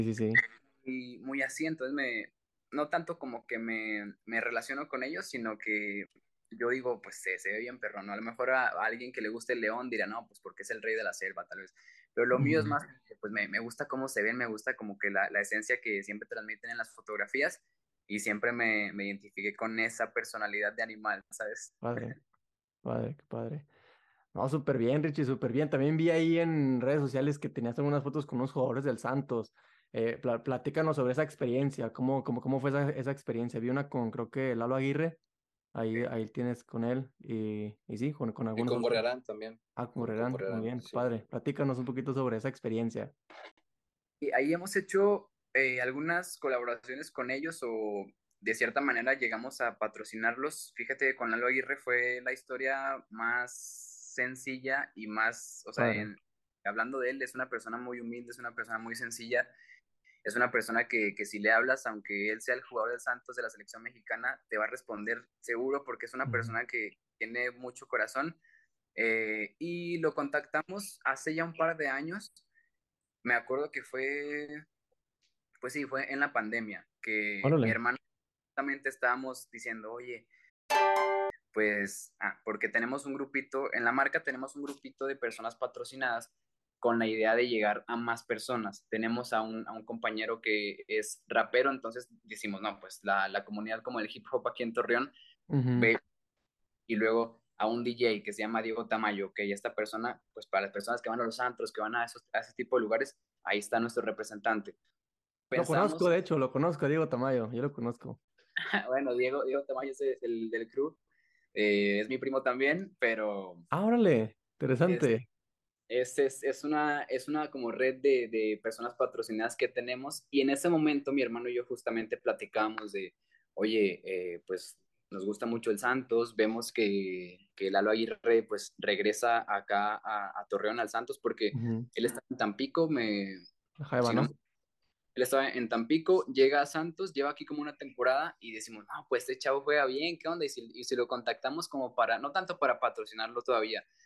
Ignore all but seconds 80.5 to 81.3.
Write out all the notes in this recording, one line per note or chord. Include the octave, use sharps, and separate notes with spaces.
D4 G4 A5
C6